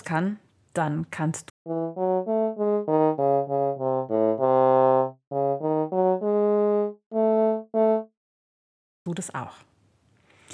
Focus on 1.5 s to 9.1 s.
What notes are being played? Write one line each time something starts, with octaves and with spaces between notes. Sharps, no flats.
E3
F#3
A3
G#3
D#3
C#3
C#3
C3
A2
C3
C#3
D#3
F#3
G#3
A3
A3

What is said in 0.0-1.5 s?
kann, dann kannst